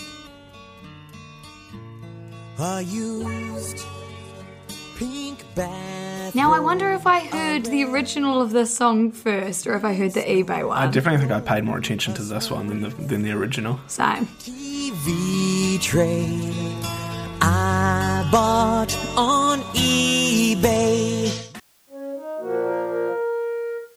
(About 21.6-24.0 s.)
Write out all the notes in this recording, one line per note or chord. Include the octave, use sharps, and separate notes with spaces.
C#4
D#4
A#2 F3 A#3 F#4
A#4
A#4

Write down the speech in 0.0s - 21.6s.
I used pink bath. Now, I wonder if I heard the original of this song first or if I heard the eBay one. I definitely think I paid more attention to this one than the, than the original. Same. TV tray I bought on eBay.